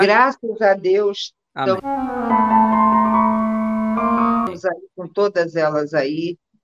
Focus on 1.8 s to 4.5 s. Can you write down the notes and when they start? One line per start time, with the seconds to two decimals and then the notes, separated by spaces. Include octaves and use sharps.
1.84 C#4
1.96 C4
2.06 B3
2.19 A#3
2.30 A3 A5 B5
2.50 A5 B5
2.71 A#5 C6
2.92 A#5 C6
3.05 D6
3.14 B5 C#6
3.97 A#3 C6 D6
4.17 C#6 D#6